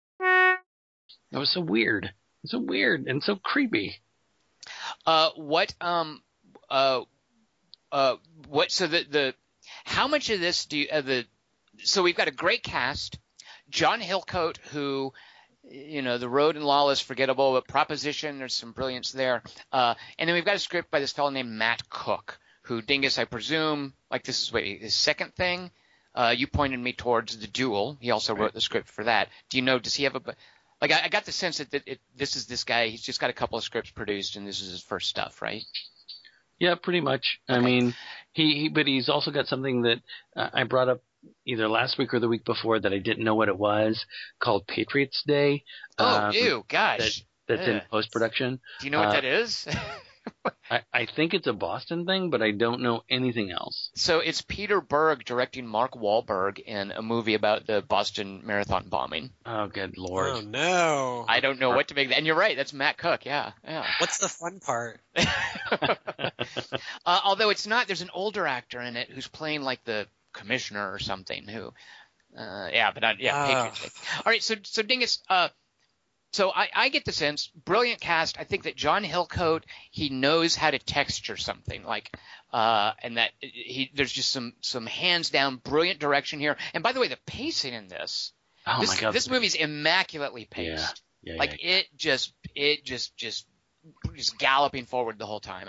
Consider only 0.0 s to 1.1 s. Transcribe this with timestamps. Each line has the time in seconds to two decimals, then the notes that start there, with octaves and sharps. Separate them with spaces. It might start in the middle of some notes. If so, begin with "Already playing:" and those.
0.22 F#4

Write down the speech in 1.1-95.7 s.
that was so weird, so weird and so creepy. Uh, what um uh uh what so the the how much of this do you the so we've got a great cast. John Hillcoat who you know the road and lawless forgettable but proposition there's some brilliance there. Uh and then we've got a script by this fellow named Matt Cook who Dingus I presume like this is what his second thing? Uh you pointed me towards the duel. He also wrote the script for that. Do you know does he have a like I, I got the sense that, that it, this is this guy. He's just got a couple of scripts produced, and this is his first stuff, right? Yeah, pretty much. I mean, he, he but he's also got something that uh, I brought up either last week or the week before that I didn't know what it was called Patriots Day. Oh, um, ew, gosh. That's in post production. Do you know what uh, that is? I, I think it's a Boston thing, but I don't know anything else. so it's Peter Berg directing Mark Wahlberg in a movie about the Boston Marathon bombing. Oh, good lord! Oh no! I don't know what to make that. And you're right, that's Matt Cook. Yeah, yeah. What's the fun part? uh, although it's not, there's an older actor in it who's playing like the commissioner or something. Who, uh, yeah, but I, yeah. Ah. All right, so so Dingus. Uh, so I, I get the sense, brilliant cast. I think that John Hillcoat he knows how to texture something like, uh, and that he there's just some some hands down brilliant direction here. And by the way, the pacing in this oh this my god! this movie's immaculately paced. yeah, Like yeah. it just it just just just galloping forward the whole time.